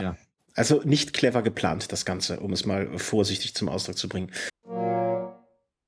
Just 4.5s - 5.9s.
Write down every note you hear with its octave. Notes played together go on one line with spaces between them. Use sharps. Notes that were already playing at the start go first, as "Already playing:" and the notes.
A#2 F#3 A#3